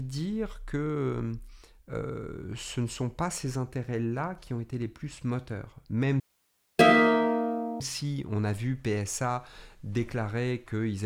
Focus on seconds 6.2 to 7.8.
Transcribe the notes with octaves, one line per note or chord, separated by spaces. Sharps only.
A#3 D#4 E5